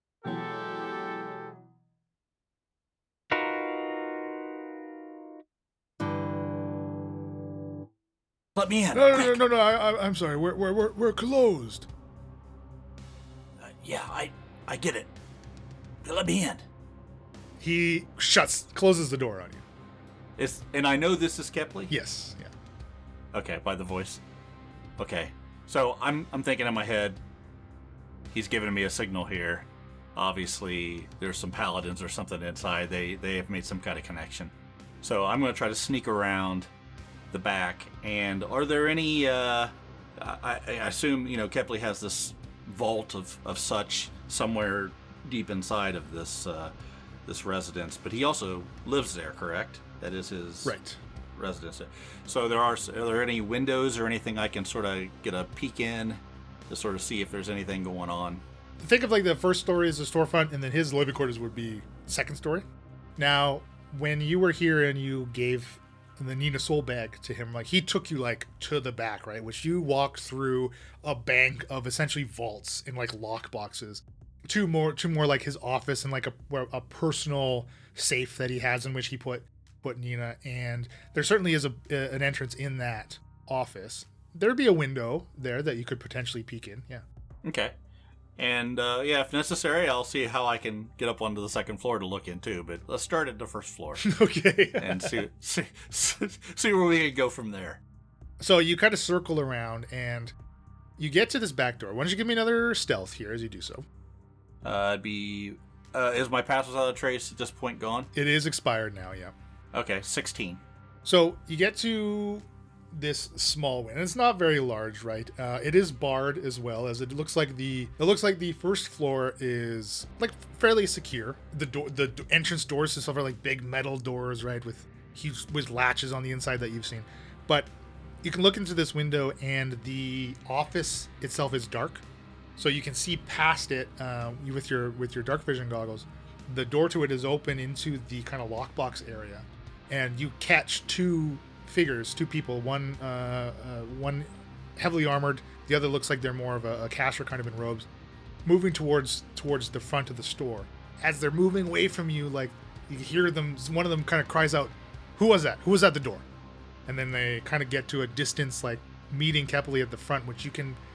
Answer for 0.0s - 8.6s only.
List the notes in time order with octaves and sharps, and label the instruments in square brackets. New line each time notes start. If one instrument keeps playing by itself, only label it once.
[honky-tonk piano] B2 E3 F#3 [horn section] G#3 G4 A4
[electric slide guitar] D#4 F4 F#4 A#4 B4
[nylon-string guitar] G2 D3 E3